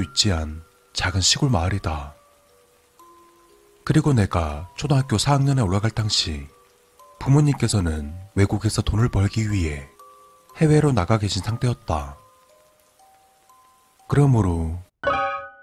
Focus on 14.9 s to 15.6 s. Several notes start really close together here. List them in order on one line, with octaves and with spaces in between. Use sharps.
F#6 C#5 D#6 G5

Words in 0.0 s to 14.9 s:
위치한 작은 시골 마을이다. 그리고 내가 초등학교 4학년에 올라갈 당시 부모님께서는 외국에서 돈을 벌기 위해 해외로 나가 계신 상태였다. 그러므로